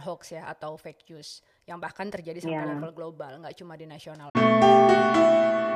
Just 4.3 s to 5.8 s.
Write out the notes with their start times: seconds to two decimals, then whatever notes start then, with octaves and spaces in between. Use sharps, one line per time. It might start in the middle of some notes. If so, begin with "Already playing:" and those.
4.35 B2 A3
4.62 G4
4.89 F#4
5.14 E4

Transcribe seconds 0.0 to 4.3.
hoax ya atau fake news yang bahkan terjadi sampai Ya. level global, nggak cuma di nasional